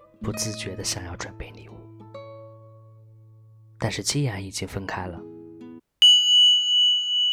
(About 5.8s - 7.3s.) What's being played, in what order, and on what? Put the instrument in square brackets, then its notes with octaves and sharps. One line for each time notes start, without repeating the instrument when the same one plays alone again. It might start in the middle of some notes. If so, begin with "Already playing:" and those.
[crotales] F#7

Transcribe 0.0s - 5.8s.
不自觉的想要准备礼物。但是既然已经分开了，